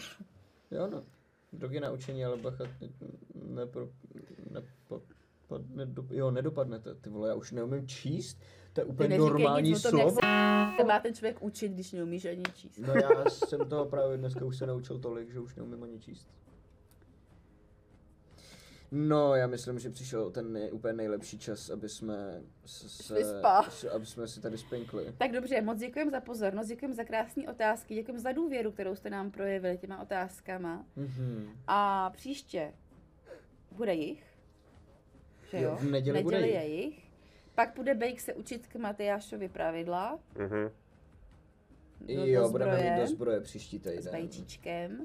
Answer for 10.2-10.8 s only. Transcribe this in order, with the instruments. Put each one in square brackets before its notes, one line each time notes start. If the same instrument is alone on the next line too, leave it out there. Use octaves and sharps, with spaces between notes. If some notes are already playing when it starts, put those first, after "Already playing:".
[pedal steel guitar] G#3 F#4